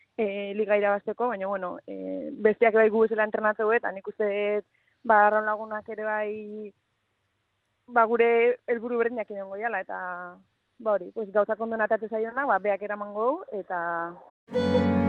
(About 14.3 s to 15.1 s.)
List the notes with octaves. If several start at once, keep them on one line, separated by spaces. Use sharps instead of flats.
F#2 D3 G3 A#3 C#4 B4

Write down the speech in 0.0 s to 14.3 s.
e, liga irabazteko, baina bueno, e, besteak bai gu bezala entrenatzeu eta nik uste ba, arraun lagunak ere bai, ba, gure helburu berdinak egongo jala, eta ba hori, pues, gauzak ondo natate zaiona, ba, beak eraman gau, eta